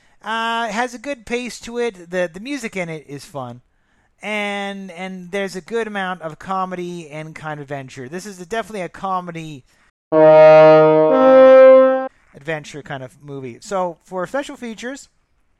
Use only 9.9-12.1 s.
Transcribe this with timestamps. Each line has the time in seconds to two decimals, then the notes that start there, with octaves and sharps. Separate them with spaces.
10.13 D#3
11.10 C4